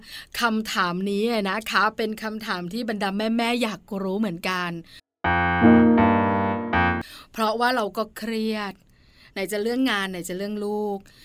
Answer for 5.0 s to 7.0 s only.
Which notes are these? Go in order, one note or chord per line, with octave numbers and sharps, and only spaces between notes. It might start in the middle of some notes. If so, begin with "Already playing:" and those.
F2
A#2 A#3 D#4
G2
F2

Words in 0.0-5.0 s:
คำถามนี้นะคะ เป็นคำถามที่บรรดาแม่ๆอยากรู้เหมือนกัน